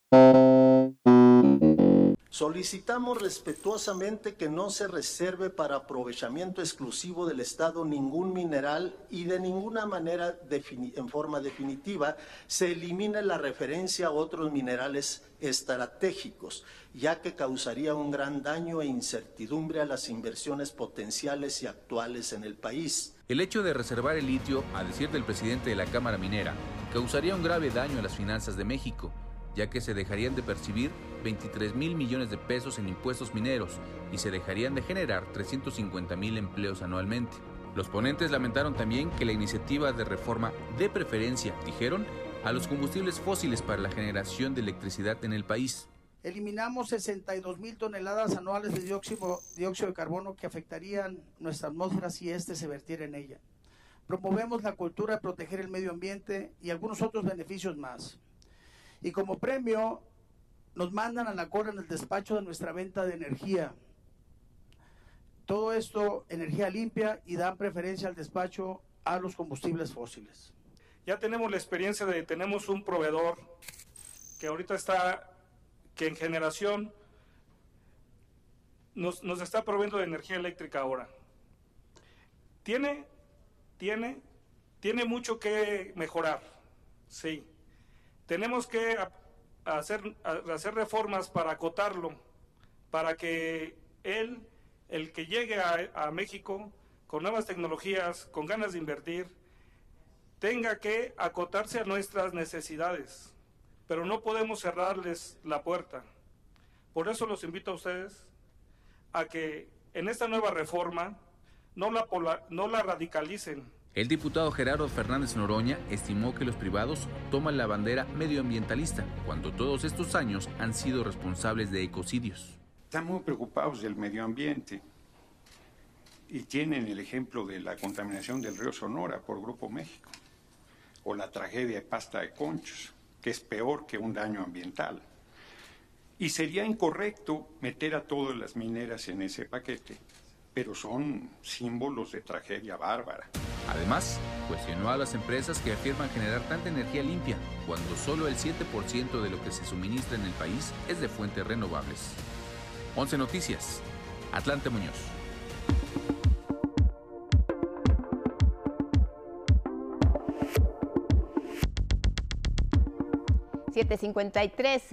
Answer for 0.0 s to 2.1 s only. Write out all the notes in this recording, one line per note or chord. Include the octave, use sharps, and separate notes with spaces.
C3
C3
B2
C#2
D#2
F#1